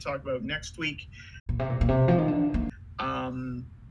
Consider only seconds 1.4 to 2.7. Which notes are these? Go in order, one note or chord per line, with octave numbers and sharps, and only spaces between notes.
A#2
C3
A#2
A#2
C3
F3
D#3
D3
A#3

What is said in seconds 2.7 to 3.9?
Um,